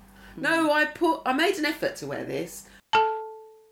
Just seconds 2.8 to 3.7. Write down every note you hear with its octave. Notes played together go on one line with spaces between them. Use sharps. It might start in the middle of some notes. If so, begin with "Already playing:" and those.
A4 A5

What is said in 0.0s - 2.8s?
No, I put, I made an effort to wear this.